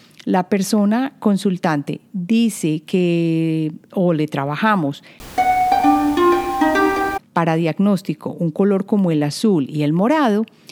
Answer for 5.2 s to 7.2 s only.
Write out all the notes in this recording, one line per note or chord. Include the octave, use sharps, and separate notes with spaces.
F#5
G5
D4
F4
G5
D#4
G4
G5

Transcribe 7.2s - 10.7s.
para diagnóstico un color como el azul y el morado,